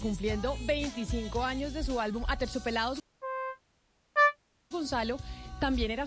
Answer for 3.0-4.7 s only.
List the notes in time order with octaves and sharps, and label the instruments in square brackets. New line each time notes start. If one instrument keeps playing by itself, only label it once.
[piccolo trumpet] C5
D5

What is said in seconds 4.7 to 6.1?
Gonzalo también era